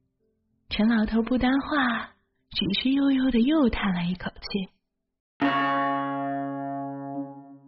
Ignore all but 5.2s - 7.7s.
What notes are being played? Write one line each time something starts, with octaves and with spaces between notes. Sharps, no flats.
C#3 C#5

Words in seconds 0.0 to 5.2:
陈老头不搭话，只是悠悠的又叹了一口气。